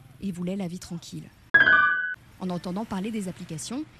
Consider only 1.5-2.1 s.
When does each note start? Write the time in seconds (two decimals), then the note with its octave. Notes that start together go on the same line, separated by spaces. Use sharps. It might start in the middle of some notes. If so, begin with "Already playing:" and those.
1.54 G#6
1.60 G6
1.66 F#6
1.72 D6